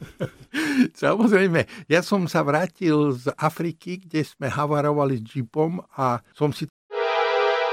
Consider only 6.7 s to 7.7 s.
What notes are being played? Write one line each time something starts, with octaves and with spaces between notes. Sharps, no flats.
G#4 A#4 B4 E5 G5 D6